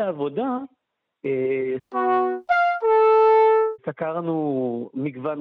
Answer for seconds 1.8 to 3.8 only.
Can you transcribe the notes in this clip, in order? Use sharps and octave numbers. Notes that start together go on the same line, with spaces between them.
B3 F#4
F5
A4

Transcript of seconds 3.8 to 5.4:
סקרנו מגוון